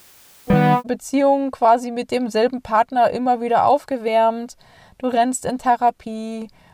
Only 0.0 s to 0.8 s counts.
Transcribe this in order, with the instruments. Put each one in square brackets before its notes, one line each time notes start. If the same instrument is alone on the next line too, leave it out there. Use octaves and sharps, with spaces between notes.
[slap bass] D#3 G3 [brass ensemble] B3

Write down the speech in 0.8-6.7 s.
Beziehung quasi mit demselben Partner immer wieder aufgewärmt. Du rennst in Therapie,